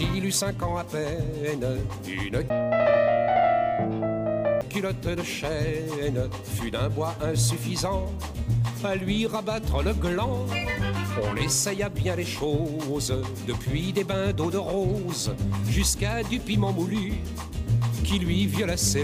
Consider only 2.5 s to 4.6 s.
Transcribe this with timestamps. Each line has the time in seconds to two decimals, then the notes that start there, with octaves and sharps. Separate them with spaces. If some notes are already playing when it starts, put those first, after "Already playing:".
Already playing: A#2 D#5
2.72 E5
2.80 D#5
2.86 D5
2.93 D#5
3.07 F5
3.28 F#5
3.36 F5
3.43 E5
3.79 A2 E3
4.02 E5
4.26 D#5
4.45 D5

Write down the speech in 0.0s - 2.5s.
il eut cinq ans à peine, une